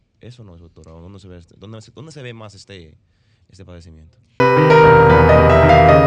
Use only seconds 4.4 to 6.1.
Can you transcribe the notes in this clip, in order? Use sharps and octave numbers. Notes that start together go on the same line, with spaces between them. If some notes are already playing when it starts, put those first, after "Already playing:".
Already playing: C3 B4
D#3
A#4
E1
E2 B4
D#5
C3
E5
D#3
F5
C#3 D#5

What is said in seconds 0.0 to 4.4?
Eso no es, doctora. ¿Dónde se ve, este, dónde, dónde se ve más este, este padecimiento?